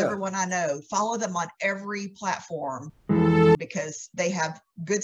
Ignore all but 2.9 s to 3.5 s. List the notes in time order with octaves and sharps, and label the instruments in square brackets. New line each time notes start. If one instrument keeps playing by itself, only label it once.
[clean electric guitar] F2 E3 G#3 [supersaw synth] A4